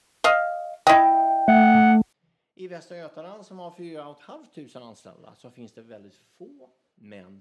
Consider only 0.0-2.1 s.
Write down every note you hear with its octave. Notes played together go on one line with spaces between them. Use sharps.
D#5 F5
E4 D#5 G5
A3 F#5